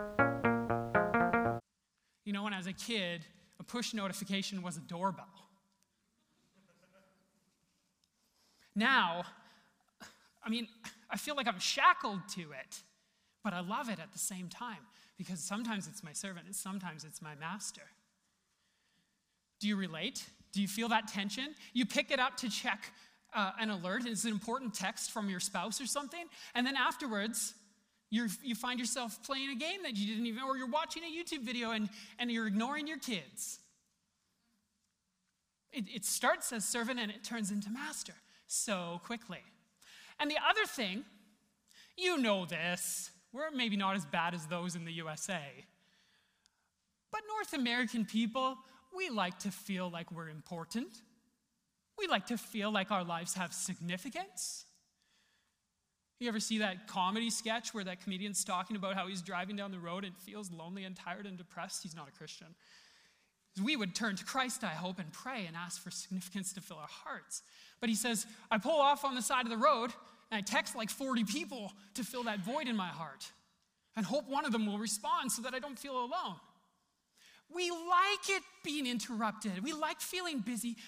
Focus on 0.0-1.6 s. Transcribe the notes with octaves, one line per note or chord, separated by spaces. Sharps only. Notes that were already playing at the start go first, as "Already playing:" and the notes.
Already playing: G#3
A#2 C#4
A#2 A#3
A#2
F3 G#3
A#3
F3
A#3
A#2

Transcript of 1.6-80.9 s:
You know, when I was a kid, a push notification was a doorbell. Now, I mean, I feel like I'm shackled to it, but I love it at the same time because sometimes it's my servant and sometimes it's my master. Do you relate? Do you feel that tension? You pick it up to check uh, an alert, it's an important text from your spouse or something, and then afterwards, you you find yourself playing a game that you didn't even, or you're watching a YouTube video and, and you're ignoring your kids. It, it starts as servant and it turns into master so quickly. And the other thing, you know this, we're maybe not as bad as those in the USA. But North American people, we like to feel like we're important. We like to feel like our lives have significance. You ever see that comedy sketch where that comedian's talking about how he's driving down the road and feels lonely and tired and depressed? He's not a Christian. We would turn to Christ, I hope, and pray and ask for significance to fill our hearts. But he says, I pull off on the side of the road and I text like 40 people to fill that void in my heart and hope one of them will respond so that I don't feel alone. We like it being interrupted. We like feeling busy.